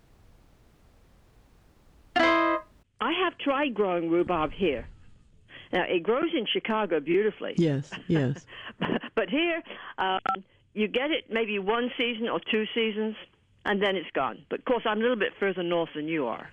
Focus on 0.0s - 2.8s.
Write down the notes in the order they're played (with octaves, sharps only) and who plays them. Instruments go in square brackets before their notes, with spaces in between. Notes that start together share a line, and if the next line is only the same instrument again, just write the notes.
[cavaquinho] F4
E4
C5
D#5